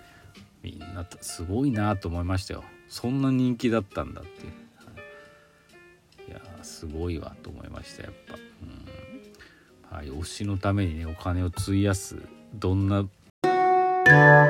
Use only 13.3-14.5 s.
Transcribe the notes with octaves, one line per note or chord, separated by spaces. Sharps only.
F#4
D3 B4 G#6 A6